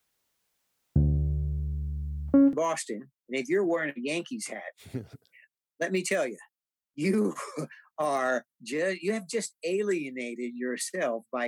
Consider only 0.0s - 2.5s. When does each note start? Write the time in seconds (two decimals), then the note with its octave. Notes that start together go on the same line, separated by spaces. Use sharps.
0.96 D2
2.34 C#4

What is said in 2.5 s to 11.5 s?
Boston, and if you're wearing a Yankees hat, let me tell you, you are just, you have just alienated yourself by